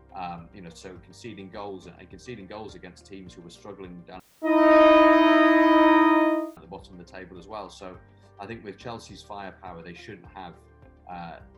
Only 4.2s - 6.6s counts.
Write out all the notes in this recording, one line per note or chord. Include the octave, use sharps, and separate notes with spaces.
D#4 E4 D#5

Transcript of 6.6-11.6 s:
at the bottom of the table as well. So I think with Chelsea's firepower, they shouldn't have uh,